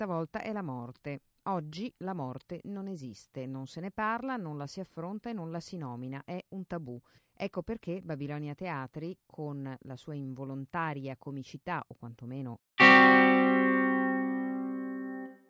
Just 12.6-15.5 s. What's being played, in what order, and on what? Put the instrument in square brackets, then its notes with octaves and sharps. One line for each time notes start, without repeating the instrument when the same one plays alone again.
[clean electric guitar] G3 C4 F#4 G4